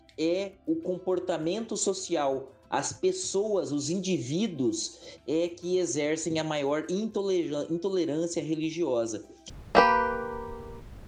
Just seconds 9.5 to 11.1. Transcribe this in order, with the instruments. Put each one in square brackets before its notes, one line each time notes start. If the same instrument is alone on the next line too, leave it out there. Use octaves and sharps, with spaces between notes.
[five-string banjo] A#3 G4 B4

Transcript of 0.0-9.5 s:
é o comportamento social as pessoas, os indivíduos, é que exercem a maior intolerância religiosa.